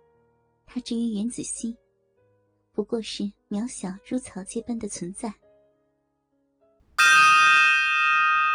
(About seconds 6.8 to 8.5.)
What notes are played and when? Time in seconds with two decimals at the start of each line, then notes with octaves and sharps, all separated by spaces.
6.99 D#6 F6 G6 A#6 D#7 E7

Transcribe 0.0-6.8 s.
他至于袁子熙，不过是渺小如草芥般的存在。